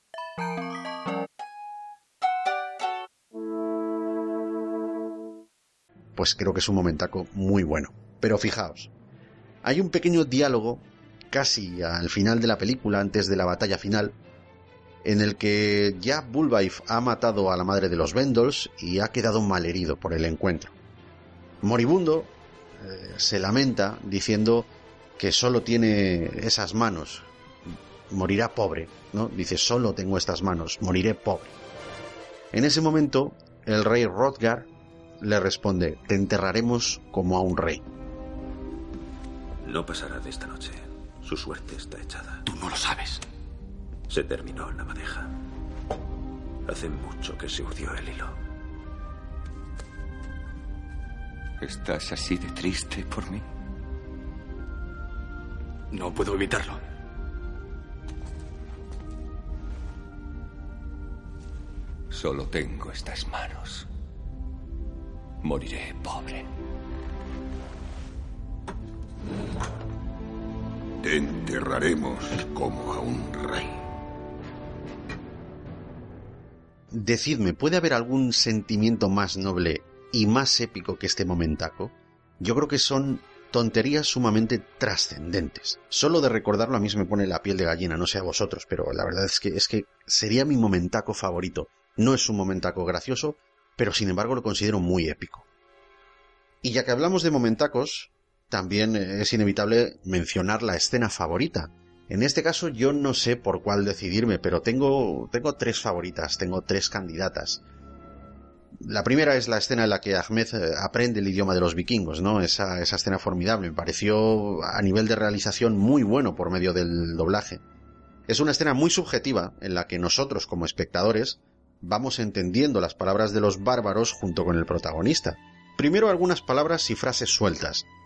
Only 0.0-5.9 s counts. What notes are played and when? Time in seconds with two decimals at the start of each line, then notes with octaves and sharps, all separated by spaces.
0.14 E5 B5
0.38 F3 A#4 A5 A#5 G6 D7
0.57 C4 C#6
0.70 D6 D#6 B6
0.85 D#5 A5 C#6
1.06 F3 G3 C#4 A#4 D5
1.39 G#5
2.22 F#5 C6 E6
2.45 G4 D5 F#5
2.79 F#4 A4 C#5
3.34 A3 E4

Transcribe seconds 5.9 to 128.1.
pues creo que es un momentaco muy bueno. Pero fijaos, hay un pequeño diálogo casi al final de la película, antes de la batalla final, en el que ya Bulbaif ha matado a la madre de los Vendels y ha quedado malherido por el encuentro. Moribundo eh, se lamenta diciendo que solo tiene esas manos, morirá pobre, ¿no? Dice, solo tengo estas manos, moriré pobre. En ese momento, el rey Rodgar le responde, te enterraremos como a un rey. No pasará de esta noche. Su suerte está echada. Tú no lo sabes. Se terminó la madeja. Hace mucho que se urdió el hilo. ¿Estás así de triste por mí? No puedo evitarlo. Solo tengo estas manos. Moriré pobre. Te enterraremos como a un rey. Decidme, ¿puede haber algún sentimiento más noble y más épico que este momentaco? Yo creo que son tonterías sumamente trascendentes. Solo de recordarlo a mí se me pone la piel de gallina, no sé a vosotros, pero la verdad es que es que sería mi momentaco favorito. No es un momentaco gracioso, pero sin embargo lo considero muy épico. Y ya que hablamos de momentacos, también es inevitable mencionar la escena favorita. En este caso yo no sé por cuál decidirme, pero tengo, tengo tres favoritas, tengo tres candidatas. La primera es la escena en la que Ahmed eh, aprende el idioma de los vikingos, ¿no? Esa, esa escena formidable. Me pareció a nivel de realización muy bueno por medio del doblaje. Es una escena muy subjetiva en la que nosotros como espectadores vamos entendiendo las palabras de los bárbaros junto con el protagonista. Primero algunas palabras y frases sueltas,